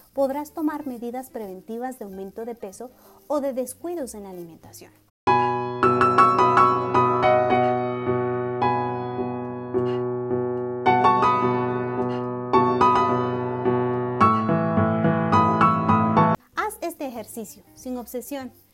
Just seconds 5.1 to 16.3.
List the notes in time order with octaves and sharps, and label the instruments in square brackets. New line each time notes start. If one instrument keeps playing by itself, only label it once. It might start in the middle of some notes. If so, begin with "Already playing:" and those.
[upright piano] B2 G#5 B5
B2 E6
E6
C#6 E6
B2 B5 D#6
C#6 E6
B2 B5 D#6
D#5 F#5
B2 D#5 F#5
B2
B2 G#5 B5
B2
B2
B2
B2 F#5 A5
A5 C#6
B5 D#6
B2
B2
B2 A5 C#6
B5 D#6
B5 D#6
B2
B2
A2 C#6 E6
E3
A2
E3
A2 B5 D#6
E3 C#6 E6
A2 B5 D#6
E3 A5 C#6